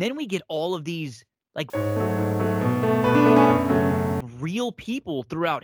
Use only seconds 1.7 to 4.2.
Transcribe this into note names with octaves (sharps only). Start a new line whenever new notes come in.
G#2 C#5
F#3 A3
G#2
F#3 A3
B2
A3
B2 B4
D4
A3 B3
C#4
F#2
C#3 F#3 A3
F#2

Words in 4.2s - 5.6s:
real people throughout